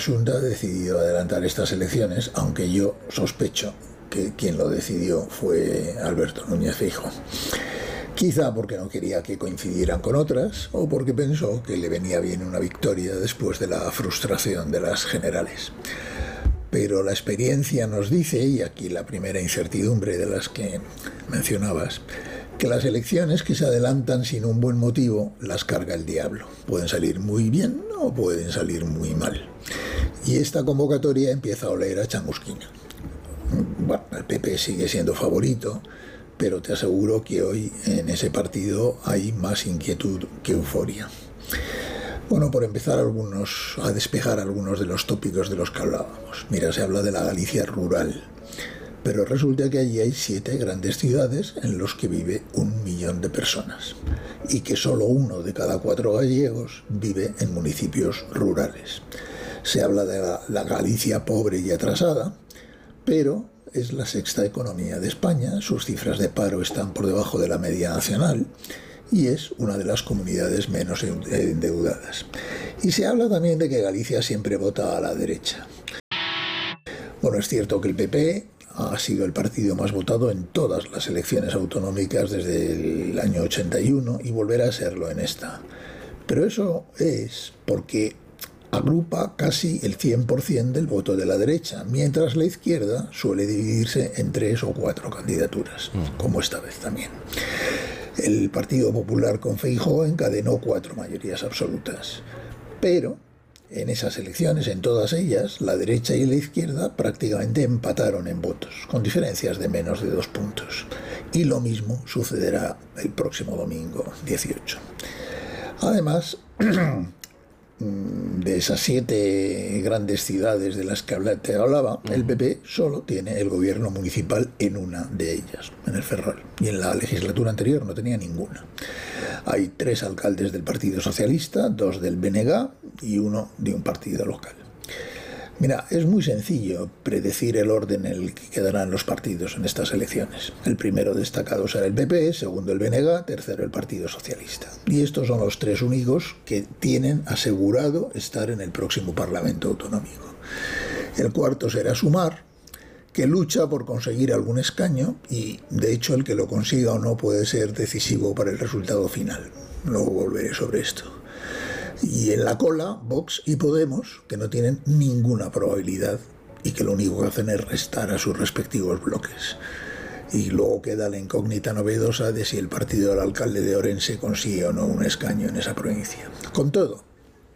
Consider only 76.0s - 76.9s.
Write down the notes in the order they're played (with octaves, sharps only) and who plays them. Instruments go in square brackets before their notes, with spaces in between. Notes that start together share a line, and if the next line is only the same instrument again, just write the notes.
[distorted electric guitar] E3 F#3